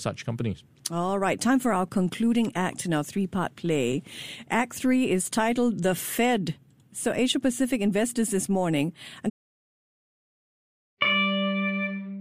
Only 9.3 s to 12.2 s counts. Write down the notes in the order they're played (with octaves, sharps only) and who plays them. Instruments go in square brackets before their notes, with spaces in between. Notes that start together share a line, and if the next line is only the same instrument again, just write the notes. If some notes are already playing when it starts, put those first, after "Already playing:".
[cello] G3 [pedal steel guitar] D5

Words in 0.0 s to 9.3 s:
such companies. All right, time for our concluding act in our three part play. Act three is titled The Fed So Asia Pacific investors this morning are